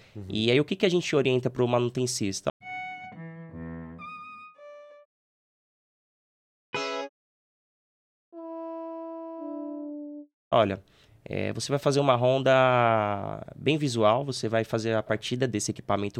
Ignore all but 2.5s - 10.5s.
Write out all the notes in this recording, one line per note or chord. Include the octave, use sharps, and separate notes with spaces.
F#5
E3
E2
D#6
D5
C#4 G#4 B4 E5
E4
D4